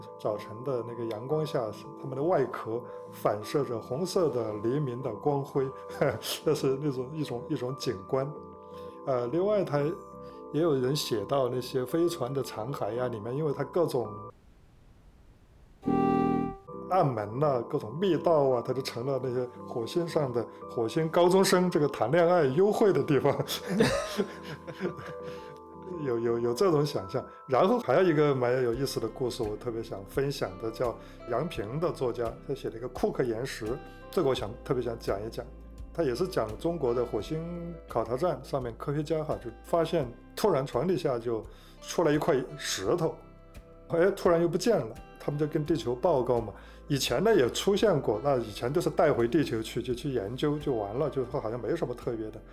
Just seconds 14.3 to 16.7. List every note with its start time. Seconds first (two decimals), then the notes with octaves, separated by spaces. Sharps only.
15.86 E1 G4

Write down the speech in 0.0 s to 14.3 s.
早晨的那个阳光下，它们的外壳反射着红色的黎明的光辉，这是那种一种一种景观。呃，另外，他也有人写到那些飞船的残骸呀，里面因为它各种